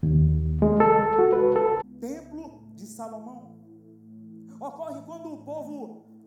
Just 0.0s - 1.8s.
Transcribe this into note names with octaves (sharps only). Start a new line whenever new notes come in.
D#2
G#3
A4
F#4
B4
A4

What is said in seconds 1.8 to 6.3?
Templo de Salomão. Ocorre quando o povo